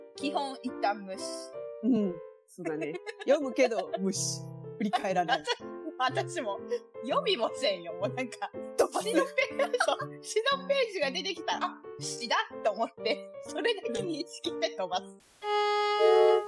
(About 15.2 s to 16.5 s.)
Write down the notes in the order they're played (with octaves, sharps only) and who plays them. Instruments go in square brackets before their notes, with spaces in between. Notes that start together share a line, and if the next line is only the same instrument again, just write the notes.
[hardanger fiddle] G#4
[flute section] F#4 A4 D#5